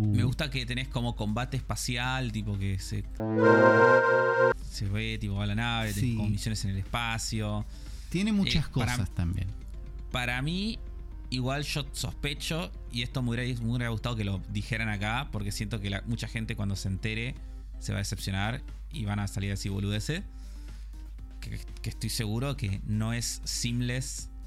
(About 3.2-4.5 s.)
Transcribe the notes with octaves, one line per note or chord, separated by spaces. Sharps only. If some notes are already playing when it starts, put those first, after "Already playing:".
Already playing: A2
B4
B2 A#4 C5
B2
B2
B2